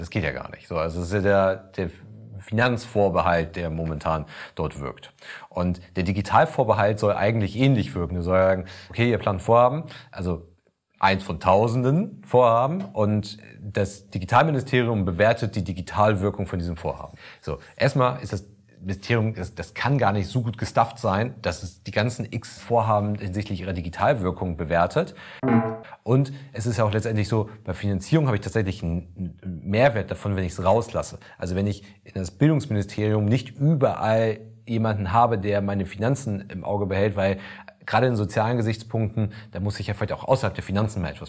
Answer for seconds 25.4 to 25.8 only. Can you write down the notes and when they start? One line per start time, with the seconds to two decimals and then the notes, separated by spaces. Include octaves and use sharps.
25.43 C3
25.48 A#2
25.53 A2